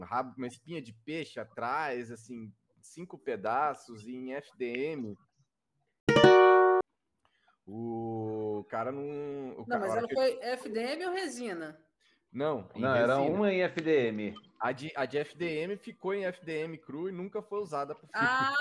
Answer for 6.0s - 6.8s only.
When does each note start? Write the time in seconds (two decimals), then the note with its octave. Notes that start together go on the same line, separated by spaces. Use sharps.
6.09 A#4
6.16 D5
6.24 F#4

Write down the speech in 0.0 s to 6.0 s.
rabo, uma espinha de peixe atrás, assim, cinco pedaços e em FDM.